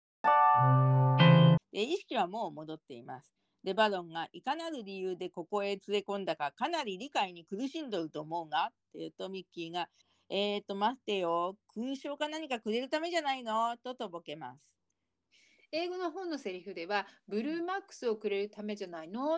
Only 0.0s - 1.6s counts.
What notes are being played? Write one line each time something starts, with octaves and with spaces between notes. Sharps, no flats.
D5 F#5 A5
C3
C#3 E3 C5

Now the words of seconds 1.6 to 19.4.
で意識はもう戻っています。でバロンがいかなる理由でここへ連れ込んだかかなり理解に苦しんどると思うがって言うとミッキーが「えーと待ってよ。勲章か何かくれるためじゃないの?」ととぼけます。英語の本のセリフではブルーマックスをくれるためじゃないの？